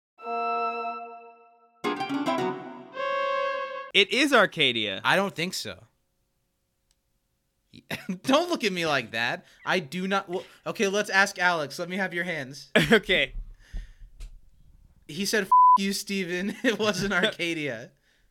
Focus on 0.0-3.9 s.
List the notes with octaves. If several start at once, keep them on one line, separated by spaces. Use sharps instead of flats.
A#3 E6
G3 A#3 B3 D4 F4 G#4
G4 G5
C#4 D4
C4 E4 C#5 E5 G5
F#3 B3 F#4
C5 C#5